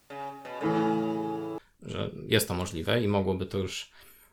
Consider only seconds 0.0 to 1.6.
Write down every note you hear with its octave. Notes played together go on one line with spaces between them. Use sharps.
C#3
B2
A2 C#3 E3 A3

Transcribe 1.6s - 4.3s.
że jest to możliwe i mogłoby to już